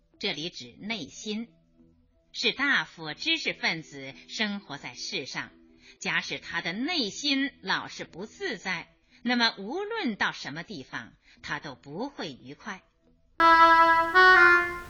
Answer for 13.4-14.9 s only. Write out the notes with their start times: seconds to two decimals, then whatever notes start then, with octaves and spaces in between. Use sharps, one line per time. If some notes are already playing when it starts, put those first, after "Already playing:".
Already playing: E4
14.14 F#4
14.35 F4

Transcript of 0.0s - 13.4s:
这里指内心，是大夫知识分子生活在世上。假使他的内心老是不自在，那么无论到什么地方，他都不会愉快。